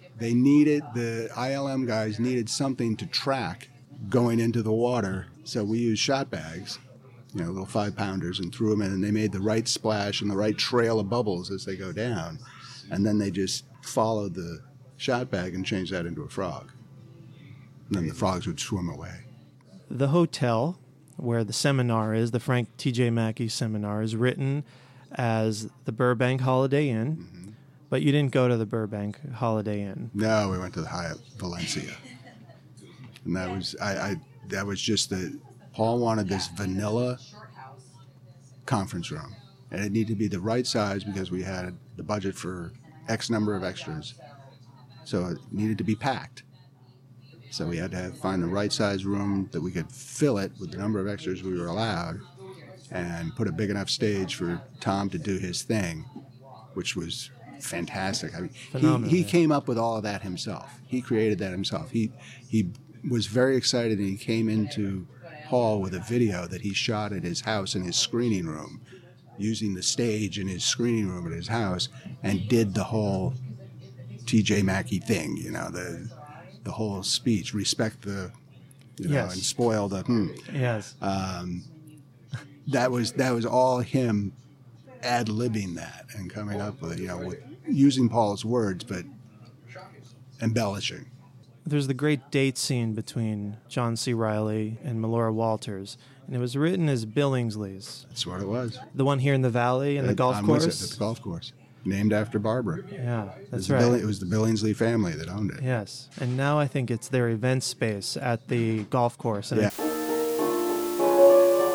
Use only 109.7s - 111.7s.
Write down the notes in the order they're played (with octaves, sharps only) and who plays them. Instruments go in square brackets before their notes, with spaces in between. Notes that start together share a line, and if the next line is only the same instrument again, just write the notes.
[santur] A#3 D#4 A4
A#4
A3 D4 F4 A4
A4
F3 G#3 C#4 B4
C#5
D5
F#3 D5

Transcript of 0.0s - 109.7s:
they needed the ILM guys needed something to track going into the water. So we used shot bags, you know, little five pounders, and threw them in, and they made the right splash and the right trail of bubbles as they go down, and then they just followed the shot bag and changed that into a frog. And then the frogs would swim away. The hotel where the seminar is, the Frank T.J. Mackey seminar, is written as the Burbank Holiday Inn, Mm-hmm. But you didn't go to the Burbank Holiday Inn. No, we went to the Hyatt Valencia, and that was I, I that was just the Paul wanted this vanilla conference room, and it needed to be the right size because we had the budget for X number of extras, so it needed to be packed. So we had to have, find the right size room that we could fill it with the number of extras we were allowed, and put a big enough stage for Tom to do his thing, which was fantastic. I mean, he, Phenomenal, he yeah. came up with all of that himself. He created that himself. He he was very excited, and he came into Paul with a video that he shot at his house in his screening room, using the stage in his screening room at his house, and did the whole T.J. Mackey thing. You know the the whole speech, respect the. You know, Yes. and spoil the. Hmm Yes. that was that was all him ad libbing that and coming up with you know, with using Paul's words but embellishing. There's the great date scene between John C. Reilly and Melora Walters, and it was written as Billingsley's. That's what it was. The one here in the valley and the golf on course. The golf course, named after Barbara. yeah, that's the right. Bill- it was the Billingsley family that owned it. Yes, and now I think it's their event space at the golf course, and I